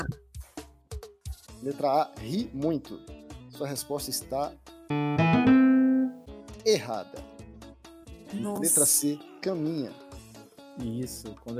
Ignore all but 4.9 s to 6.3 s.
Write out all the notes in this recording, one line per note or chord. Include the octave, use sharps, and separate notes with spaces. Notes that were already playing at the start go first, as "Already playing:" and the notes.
Already playing: D3
E3
B3
C4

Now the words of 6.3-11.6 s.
errada. Nossa. Letra C, caminha. Isso, quando